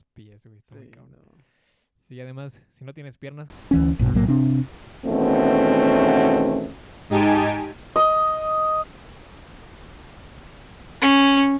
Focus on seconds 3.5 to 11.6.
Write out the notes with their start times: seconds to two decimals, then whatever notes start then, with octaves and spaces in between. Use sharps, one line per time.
3.71 D2 E3 C#4
3.99 A#1 G2 B2
4.14 B1 A2 F#3 A#3
4.28 C3 C4 D4
5.06 E2 B2 D#3 A3 C4 C#4
7.10 G#2 D#4 G4 G#5 A5 D7
7.96 D#5
11.02 C#4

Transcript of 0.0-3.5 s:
pies, güey? Está muy Sí, cabrón. no. Sí, además, si no tienes piernas,